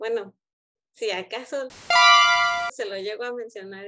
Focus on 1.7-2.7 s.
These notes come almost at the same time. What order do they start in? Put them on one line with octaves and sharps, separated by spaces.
F5 D6 B5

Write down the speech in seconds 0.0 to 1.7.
Bueno, si acaso